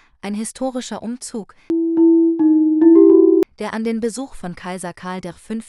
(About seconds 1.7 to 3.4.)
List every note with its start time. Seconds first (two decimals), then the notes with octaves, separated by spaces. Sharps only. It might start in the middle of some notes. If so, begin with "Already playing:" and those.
Already playing: E4
1.97 E4
2.39 D#4
2.82 E4
2.95 G4
3.10 F#4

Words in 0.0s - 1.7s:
ein historischer Umzug,